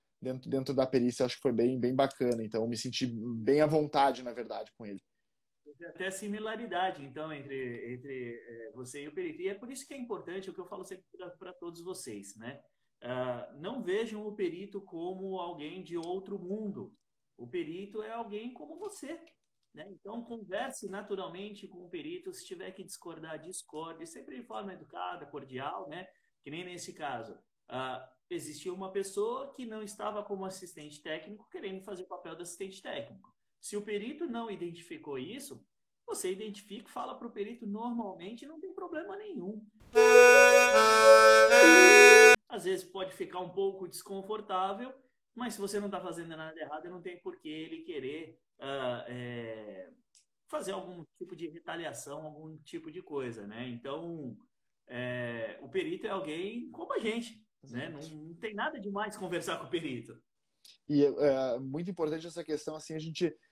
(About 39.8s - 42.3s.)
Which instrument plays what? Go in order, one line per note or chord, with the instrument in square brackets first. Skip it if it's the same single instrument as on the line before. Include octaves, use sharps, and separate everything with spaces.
[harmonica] B3 [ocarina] A4
[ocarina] B4
C#5
[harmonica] A3 [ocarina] C#5
[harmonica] B3 [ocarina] C#5
[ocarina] E4
F#4
G#4
A4